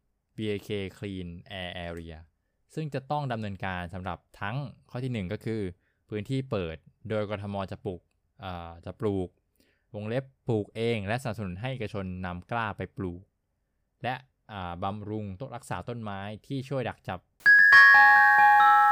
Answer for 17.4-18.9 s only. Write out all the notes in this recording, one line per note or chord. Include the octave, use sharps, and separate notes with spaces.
G#6
A6
C#6 G#6 A#6
G#5
G6
G#5
E6